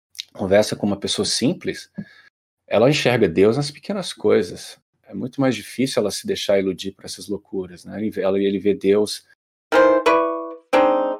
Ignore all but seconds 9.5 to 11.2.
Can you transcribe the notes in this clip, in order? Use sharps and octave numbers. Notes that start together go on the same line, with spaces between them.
D#3 E3 C5
E4 B4 D5 C#6
G#3 C4 D4 D#4